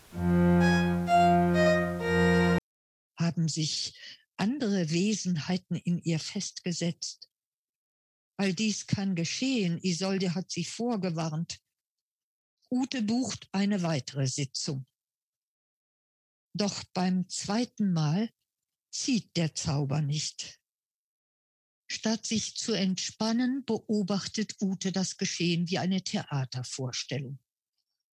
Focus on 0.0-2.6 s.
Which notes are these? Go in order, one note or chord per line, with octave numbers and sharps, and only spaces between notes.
F2 F3
G#5
F2 F3 F5
D#5
F2 F3 A#4